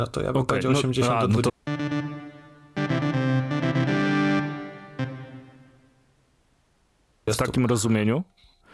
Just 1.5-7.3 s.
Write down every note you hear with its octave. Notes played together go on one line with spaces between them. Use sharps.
D3
D3
D3
D3 G3
C3 E3
D3
C3
D3
C3 E3
C3 E3
D3 G3
C3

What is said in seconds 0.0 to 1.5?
No to ja bym okay. powiedział 80 no, do 20.